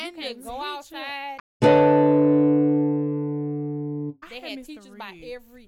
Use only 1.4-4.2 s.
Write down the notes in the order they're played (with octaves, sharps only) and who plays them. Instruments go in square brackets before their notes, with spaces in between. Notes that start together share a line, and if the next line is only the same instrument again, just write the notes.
[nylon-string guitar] D3 B3 D4 B4 C#5 D#5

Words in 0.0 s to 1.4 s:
And you can't go teacher- outside.